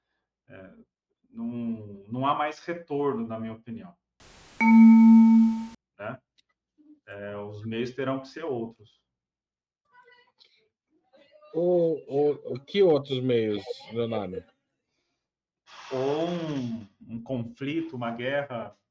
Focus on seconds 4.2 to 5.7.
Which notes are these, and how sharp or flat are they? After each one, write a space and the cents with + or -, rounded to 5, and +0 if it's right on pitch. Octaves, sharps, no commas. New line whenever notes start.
A3 +45